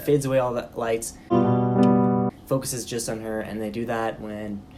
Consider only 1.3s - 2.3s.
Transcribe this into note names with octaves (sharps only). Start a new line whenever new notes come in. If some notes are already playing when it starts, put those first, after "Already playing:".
Already playing: B2 G3 B3 F4
B2
G3 B3